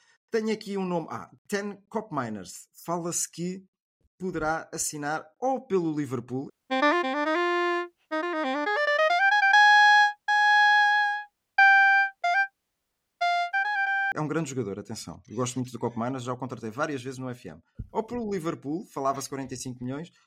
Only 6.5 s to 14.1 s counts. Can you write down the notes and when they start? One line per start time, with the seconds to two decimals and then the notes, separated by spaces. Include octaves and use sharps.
6.71 C4
6.82 D4
6.92 F4
7.03 C4
7.14 D4
7.26 D#4
7.35 F4
8.12 D#4
8.22 F4
8.33 D#4
8.44 C4
8.55 D4
8.66 G#4
8.77 D5
8.87 D5
8.98 D#5
9.10 F5
9.20 G5
9.31 G#5
9.42 G5
9.53 G#5
10.28 G#5
11.58 G5
12.24 F5
12.34 G5
13.21 F5
13.53 G5
13.65 G#5
13.75 G5
13.86 G5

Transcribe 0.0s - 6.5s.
Tenho aqui um nome. Ah, Ten Cop Miners. Fala-se que poderá assinar ou pelo Liverpool.